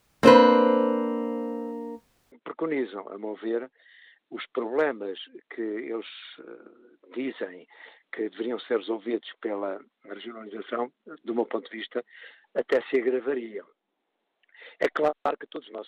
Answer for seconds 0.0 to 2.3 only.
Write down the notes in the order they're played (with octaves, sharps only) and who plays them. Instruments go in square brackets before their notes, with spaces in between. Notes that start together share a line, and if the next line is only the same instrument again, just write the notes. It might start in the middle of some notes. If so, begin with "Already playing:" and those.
[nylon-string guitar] A#3 D4 C5 [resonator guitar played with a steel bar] C4 B4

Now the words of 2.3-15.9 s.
que preconizam. A meu ver, os problemas que eles uh, dizem que deveriam ser resolvidos pela regionalização, do meu ponto de vista, até se agravariam. É claro que todos nós